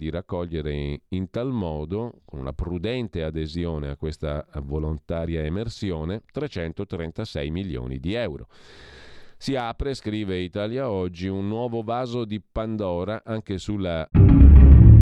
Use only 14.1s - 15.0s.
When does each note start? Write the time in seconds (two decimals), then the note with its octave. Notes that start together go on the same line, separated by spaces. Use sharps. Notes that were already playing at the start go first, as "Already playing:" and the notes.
14.15 B1 G2
14.29 C#4
14.40 C#2
14.56 C#3 F3
14.72 A2
14.85 D2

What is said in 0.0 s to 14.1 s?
di raccogliere in tal modo, con una prudente adesione a questa volontaria emersione, 336 milioni di euro. Si apre, scrive Italia Oggi, un nuovo vaso di Pandora anche sulla